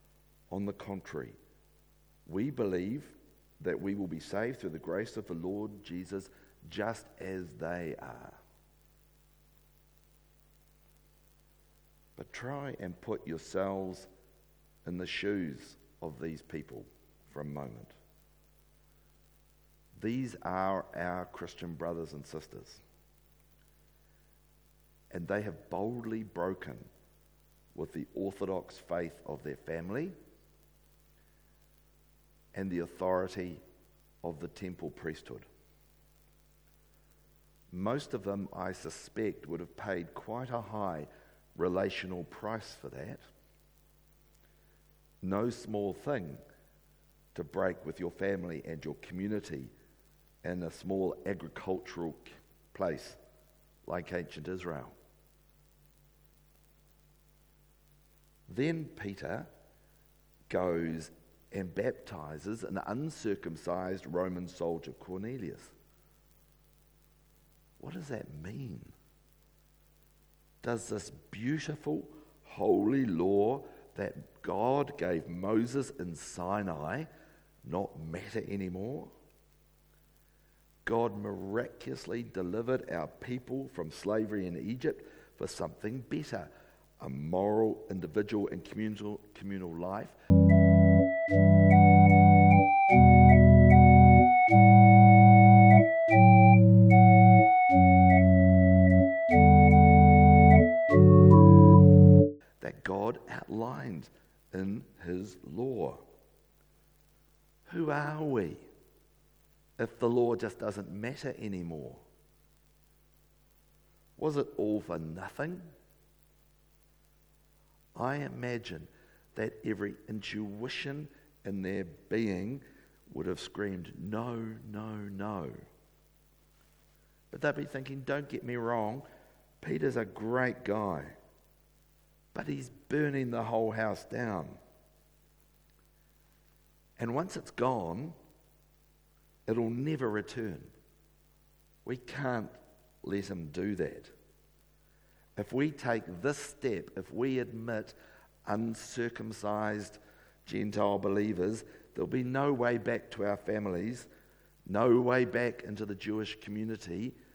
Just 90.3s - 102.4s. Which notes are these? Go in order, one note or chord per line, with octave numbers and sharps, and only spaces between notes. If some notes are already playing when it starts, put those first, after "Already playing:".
Already playing: F#2 E3 G3
E5
G2 E3 G3 E5
F#5
F#5
G5
E2 B2 G3 F#5
E5
F#5
A2 G3 F#5
E5
A2 F#3 G5
F#5
F#2 F#3
E5
E5
E2 D3 G3 F#5
F#5
E5
G2 D3 F#3 F#4
E4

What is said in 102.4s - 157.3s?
that God outlined in His law. Who are we if the law just doesn't matter anymore? Was it all for nothing? I imagine that every intuition in their being would have screamed, No, no, no. But they'd be thinking, Don't get me wrong, Peter's a great guy, but he's burning the whole house down. And once it's gone, it'll never return. We can't let him do that. If we take this step, if we admit uncircumcised Gentile believers, there'll be no way back to our families, no way back into the Jewish community,